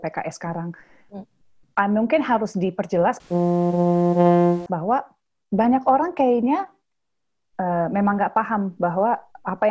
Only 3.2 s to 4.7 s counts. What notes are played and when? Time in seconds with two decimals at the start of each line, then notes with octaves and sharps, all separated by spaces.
3.31 F3
3.73 F3
4.16 F3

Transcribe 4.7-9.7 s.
bahwa banyak orang kayaknya uh, memang nggak paham bahwa apa